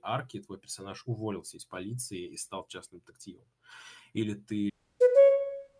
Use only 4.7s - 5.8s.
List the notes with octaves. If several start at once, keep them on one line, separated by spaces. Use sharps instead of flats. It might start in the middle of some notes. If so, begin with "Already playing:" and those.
B4
C#5